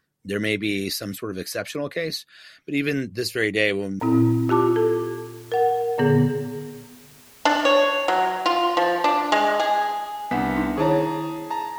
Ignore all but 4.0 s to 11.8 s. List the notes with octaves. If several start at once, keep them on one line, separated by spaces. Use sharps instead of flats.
A#2 C4 E4
F4 G4 A5 D6
A4
A#4 F#5
A#2 D3 B3 G#4
D4
C#5
F#3
F4
F3
D4
G#3
G#4
C2 B3 D4 F#5 G#5 B6
D#4
D#3 E4 G#4 C#5 A5 A#5
A5 A#5